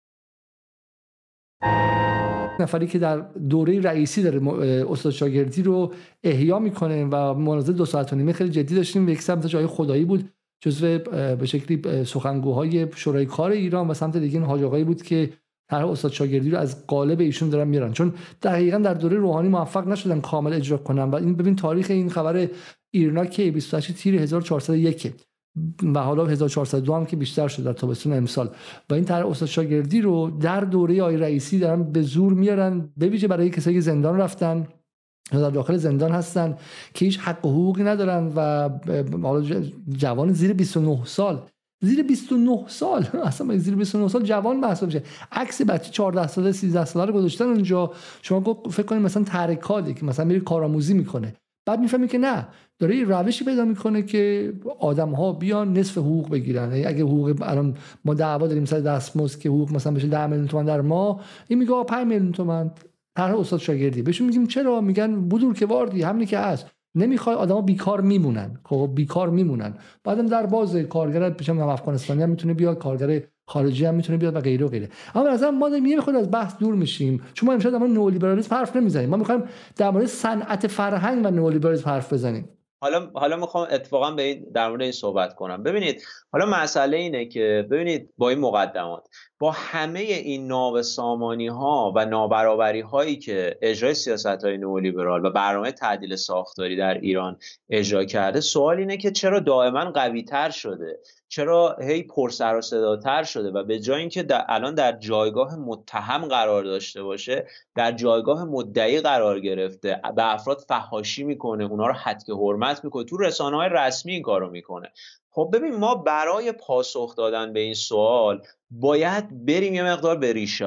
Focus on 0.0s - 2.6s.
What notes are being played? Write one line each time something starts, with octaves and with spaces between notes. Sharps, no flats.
A1 F2 G#2 C5 G#5 A#5